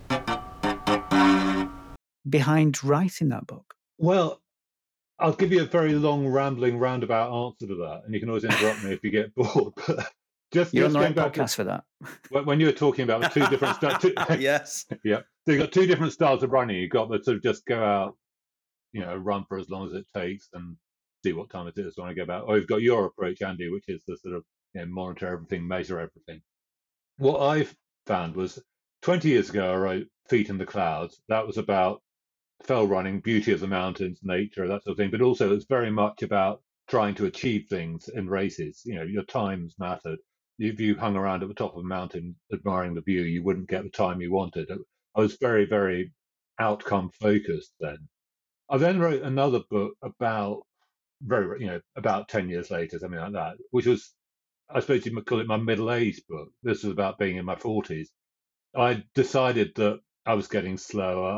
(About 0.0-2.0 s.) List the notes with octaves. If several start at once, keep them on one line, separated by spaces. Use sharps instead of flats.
B2
A2
G2
G2
F#2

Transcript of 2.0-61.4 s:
behind writing that book? Well, I'll give you a very long, rambling, roundabout answer to that, and you can always interrupt me if you get bored. But just, You're on the right back to podcast for that. when when you were talking about the two different styles. Yes. yeah, so you've got two different styles of running. You've got the sort of just go out, you know, run for as long as it takes and see what time it is when I go back. Or you've got your approach, Andy, which is the sort of you know, monitor everything, measure everything. What I've found was 20 years ago, I wrote Feet in the Clouds. That was about fell running, beauty of the mountains, nature, that sort of thing. But also, it's very much about trying to achieve things in races. You know, your times mattered. If you hung around at the top of a mountain admiring the view, you wouldn't get the time you wanted. I was very, very outcome focused then. I then wrote another book about very, you know, about 10 years later, something like that, which was, I suppose you might call it my middle age book. This was about being in my 40s. I decided that I was getting slower.